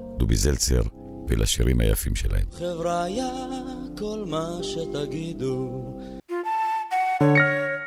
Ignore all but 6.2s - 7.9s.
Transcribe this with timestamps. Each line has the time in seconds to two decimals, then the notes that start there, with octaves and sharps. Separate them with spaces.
6.29 F4
6.45 A5
6.91 F#5
7.21 D3 C#5
7.35 F6 A#6 C#7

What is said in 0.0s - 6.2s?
דובי זלצר ולשירים היפים שלהם. חבריה, כל מה שתגידו,